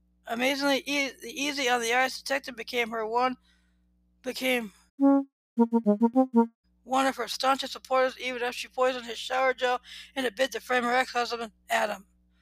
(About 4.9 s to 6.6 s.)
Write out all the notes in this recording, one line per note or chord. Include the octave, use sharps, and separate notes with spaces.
C#4
A#3
A#3
G#3
A#3
C4
A#3